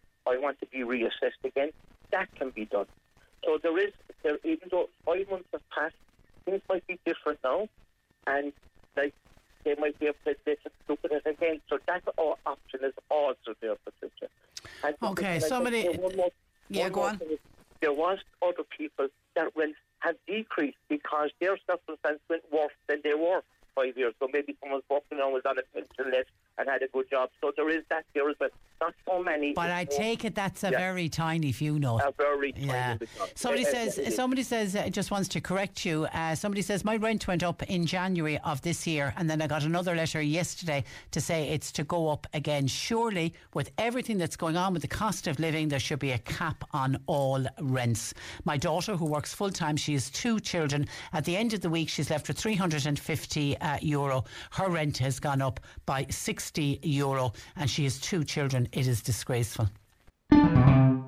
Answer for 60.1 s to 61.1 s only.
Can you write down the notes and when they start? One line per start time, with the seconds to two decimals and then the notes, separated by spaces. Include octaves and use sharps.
60.32 D4
60.43 E3
60.55 B2
60.67 C3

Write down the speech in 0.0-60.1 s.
I want to be reassessed again. That can be done. So there is, there, even though five months have passed, things might be different now, and like they might be able to look at it again. So that option is also there, Patricia. And okay, somebody. One more, yeah, one go on. Is, there was other people that will have decreased because their circumstances went worse than they were five years ago. Maybe someone's working on was on a pension less and had a good job. So there is that there as well. Not so many. But I take it that's a Yeah. very tiny few, no. A very tiny Yeah. Somebody Uh, uh, says. is. Somebody says. Uh, just wants to correct you. Uh, somebody says my rent went up in January of this year, and then I got another letter yesterday to say it's to go up again. Surely, with everything that's going on with the cost of living, there should be a cap on all rents. My daughter, who works full time, she has two children. At the end of the week, she's left with 350 uh, euro. Her rent has gone up by 60 euro, and she has two children. It is disgraceful.